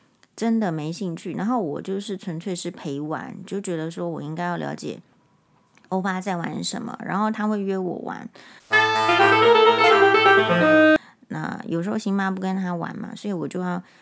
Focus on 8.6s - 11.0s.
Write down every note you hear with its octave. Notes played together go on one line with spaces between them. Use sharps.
A2 A4
A2
F4
A2 G4
A4
A2 A#4
A4
A2 A#4
A4
F4
A2 G4
G4
A2 A4
G4
A2 A3
F3
A2 D#4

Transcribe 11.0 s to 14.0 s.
那有时候辛巴不跟他玩嘛，所以我就要